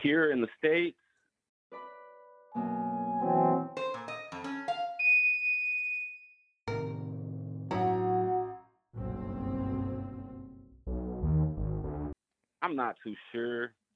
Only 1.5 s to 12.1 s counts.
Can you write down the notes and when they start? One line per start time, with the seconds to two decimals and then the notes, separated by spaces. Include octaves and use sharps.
1.72 B4 D5 B5
2.55 F#2 B2 A#3 G#5
3.21 E3 F#3 C4
3.77 C5
3.94 A#2
4.08 D#5
4.32 F2
4.44 C#4
4.68 F5
4.99 D#7
6.68 A2 C3 D#3 A#4
7.71 A1 A2 F#3 E4 F#4 C#5 A#5
8.94 F#1 B1 G2 C4
10.87 B1
11.22 D#2
11.57 G#1
11.84 D2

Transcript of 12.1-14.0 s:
I'm not too sure.